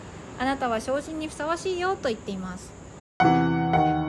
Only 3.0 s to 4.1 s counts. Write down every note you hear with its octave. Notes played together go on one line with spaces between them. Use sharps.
E2 C3 E3 F#5
D#2 D#3 F#5